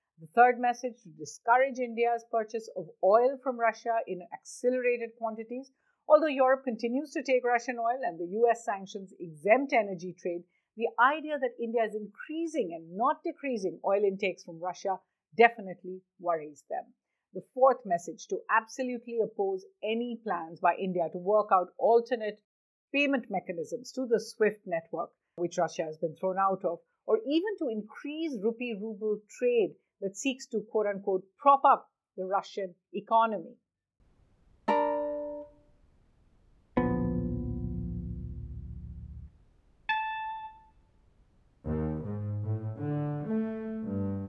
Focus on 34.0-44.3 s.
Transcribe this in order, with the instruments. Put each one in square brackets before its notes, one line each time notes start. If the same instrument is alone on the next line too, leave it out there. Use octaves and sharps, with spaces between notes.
[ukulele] D4 A#4 A#5 B5
[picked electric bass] D1 A#1 F3 B3
[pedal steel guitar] A5
[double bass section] D#2
G#2
A2
D3
A3
G2